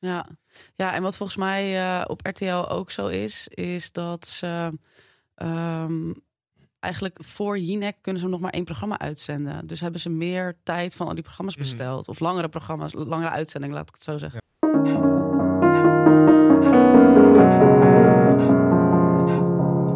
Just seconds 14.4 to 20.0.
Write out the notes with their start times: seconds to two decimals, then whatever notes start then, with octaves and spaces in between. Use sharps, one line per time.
14.63 D#4
14.74 D#3 C#4
14.95 F#2
15.03 C#4
15.17 F#2
15.33 C#4
15.39 F#2
15.62 D#3 F4
15.84 D#3 F4
16.06 D#3 D#4
16.27 D#3 D#4
16.50 F#2 C#4
16.66 C#4
16.72 F#2 B3
16.94 F#2 A#3
17.16 F#2 G#3
17.35 G#3
17.38 B2 F#3
17.60 C#2 G#3
17.82 B2 F#3
17.96 A#3
18.04 B2 G#3
18.27 F#2
18.49 F#2
18.71 F3
18.93 F3
19.16 C#2
19.38 F3
19.59 C#2